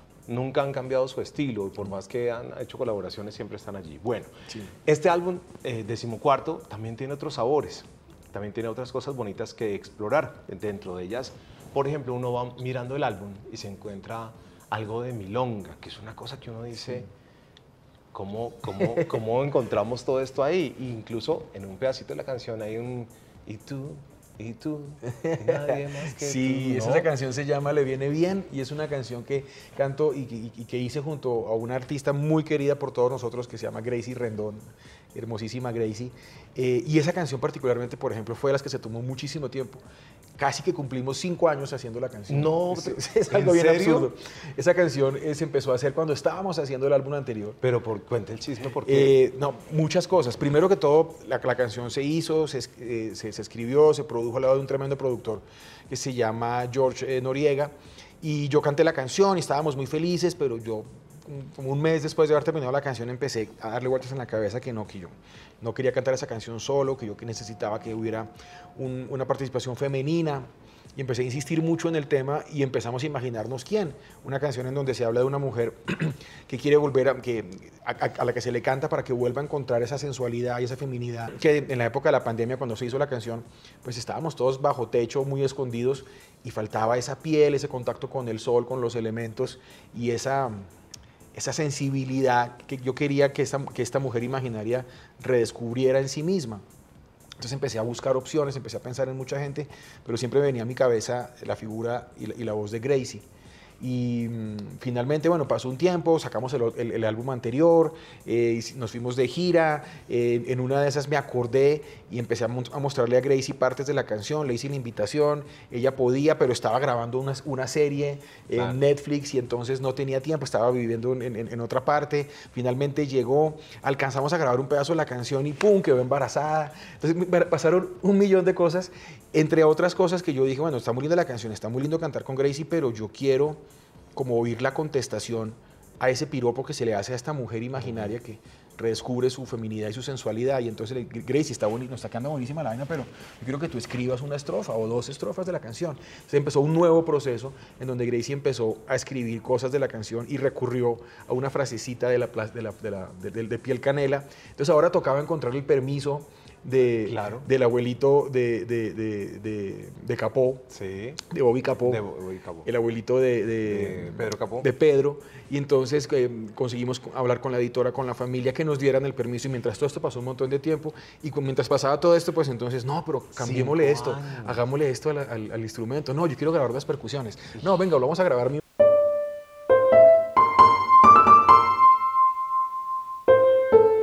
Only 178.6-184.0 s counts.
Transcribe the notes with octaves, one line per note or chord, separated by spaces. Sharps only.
D5
C5
E5
C6
C6
D6
E6
D6
C6
C5
A4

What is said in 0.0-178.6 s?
nunca han cambiado su estilo y por más que han hecho colaboraciones siempre están allí. Bueno, este álbum, eh, decimocuarto, también tiene otros sabores, también tiene otras cosas bonitas que explorar. Dentro de ellas, por ejemplo, uno va mirando el álbum y se encuentra algo de milonga, que es una cosa que uno dice... ¿Cómo, cómo, cómo encontramos todo esto ahí? Incluso en un pedacito de la canción hay un... Y tú, y tú, y nadie más que Sí, tú. ¿no? esa canción se llama Le Viene Bien y es una canción que canto y, que- y que hice junto a una artista muy querida por todos nosotros que se llama Gracie Rendón, hermosísima Gracie. Eh, y esa canción particularmente, por ejemplo, fue de las que se tomó muchísimo tiempo. Casi que cumplimos cinco años haciendo la canción. No, es, es- es ¿en algo bien serio? absurdo. Esa canción eh, se empezó a hacer cuando estábamos haciendo el álbum anterior. Pero por cuenta el chisme, ¿por qué? Eh, no, muchas cosas. Primero que todo, la, la canción se hizo, se, eh, se- se escribió, se produjo al lado de un tremendo productor que se llama George eh, Noriega. Y yo canté la canción y estábamos muy felices, pero yo, como un mes después de haber terminado la canción, empecé a darle vueltas en la cabeza que no, que yo no quería cantar esa canción solo, que yo que necesitaba que hubiera un- una participación femenina. Y empecé a insistir mucho en el tema y empezamos a imaginarnos quién. Una canción en donde se habla de una mujer que quiere volver a, que, a, la que se le canta para que vuelva a encontrar esa sensualidad y esa feminidad. Que en la época de la pandemia, cuando se hizo la canción, pues estábamos todos bajo techo, muy escondidos y faltaba esa piel, ese contacto con el sol, con los elementos y esa, esa sensibilidad que yo quería que esta, que esta mujer imaginaria redescubriera en sí misma. Entonces empecé a buscar opciones, empecé a pensar en mucha gente, pero siempre venía a mi cabeza la figura y la, y la voz de Gracie. Y mm, finalmente, bueno, pasó un tiempo, sacamos el, el- el álbum anterior, eh, nos fuimos de gira, eh, en una de esas me acordé y empecé a, a mostrarle a Gracie partes de la canción, le hice la invitación, ella podía, pero estaba grabando una, una serie en. Netflix y entonces no tenía tiempo, estaba viviendo en, en- en otra parte, finalmente llegó, alcanzamos a grabar un pedazo de la canción y ¡pum! quedó embarazada. Entonces pasaron un millón de cosas, entre otras cosas que yo dije, bueno, está muy linda la canción, está muy lindo cantar con Gracie, pero yo quiero como oír la contestación a ese piropo que se le hace a esta mujer imaginaria que redescubre su feminidad y su sensualidad. Y entonces, Gracie, está bonito, nos está quedando buenísima la vaina, pero yo quiero que tú escribas una estrofa o dos estrofas de la canción. Entonces empezó un nuevo proceso en donde Gracie empezó a escribir cosas de la canción y recurrió a una frasecita de la- de- de- de piel canela. Entonces ahora tocaba encontrar el permiso de, del abuelito de, de, de, de- Capó, de Bobby Capó, De Bobby Capó. el abuelito de, Pedro Capó. de Pedro, y entonces eh, conseguimos co- hablar con la editora, con la familia, que nos dieran el permiso, y mientras todo esto pasó un montón de tiempo, y mientras pasaba todo esto, pues entonces, no, pero cambiémosle Cinco esto, hagámosle esto al, al- al instrumento, no, yo quiero grabar las percusiones, no, venga, vamos a grabar mi